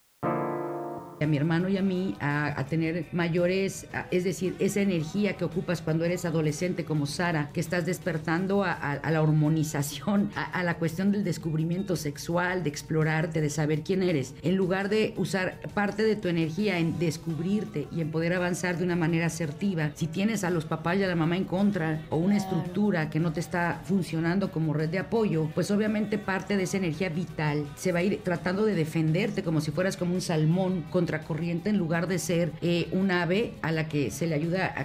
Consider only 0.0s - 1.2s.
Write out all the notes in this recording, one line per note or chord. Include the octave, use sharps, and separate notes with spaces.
D3 F3 A#3 D#4 E4